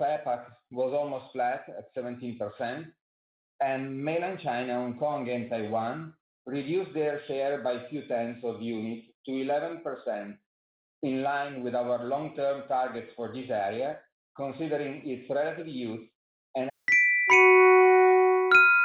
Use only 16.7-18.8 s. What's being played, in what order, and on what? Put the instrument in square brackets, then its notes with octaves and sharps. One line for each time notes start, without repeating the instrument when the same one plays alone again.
[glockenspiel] B6 D7
[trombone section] F#4 [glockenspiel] B5 C#7 D#7
[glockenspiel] F6 D#7